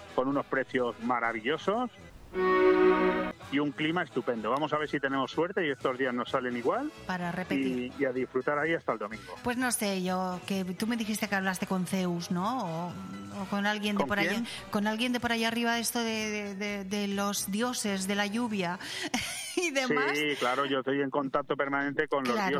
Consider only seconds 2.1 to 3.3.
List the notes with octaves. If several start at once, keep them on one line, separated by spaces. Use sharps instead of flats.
F#3 B3 D#4 F#4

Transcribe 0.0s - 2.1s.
con unos precios maravillosos